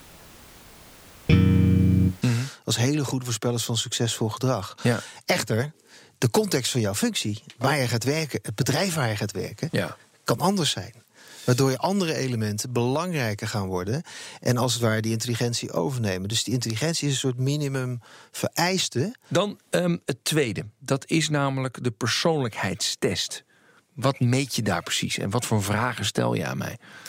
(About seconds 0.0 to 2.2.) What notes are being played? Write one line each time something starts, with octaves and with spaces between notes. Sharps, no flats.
F#2 A#2 D#3